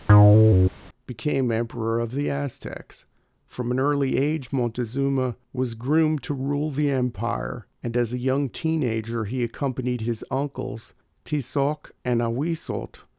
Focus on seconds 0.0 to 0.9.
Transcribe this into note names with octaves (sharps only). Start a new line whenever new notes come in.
G#2
A2
F#2